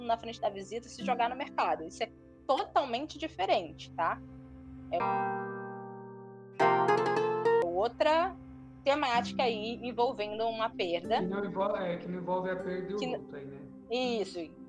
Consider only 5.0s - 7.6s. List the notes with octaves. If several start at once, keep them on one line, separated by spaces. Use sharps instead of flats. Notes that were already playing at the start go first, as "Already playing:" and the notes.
Already playing: B2 G3 A#3 G4
C3 F3 A#3 G4
G#4
A4
G#4
A4
A#4